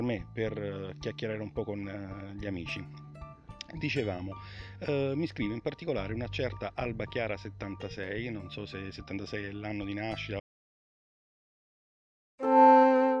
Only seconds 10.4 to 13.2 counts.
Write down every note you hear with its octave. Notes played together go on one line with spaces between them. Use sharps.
C4 A4 A5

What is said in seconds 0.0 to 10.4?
me, per uh, chiacchierare un po' con uh, gli amici. Dicevamo, mi scrive in particolare una certa Alba Chiara 76, non so se 76 è l'anno di nascita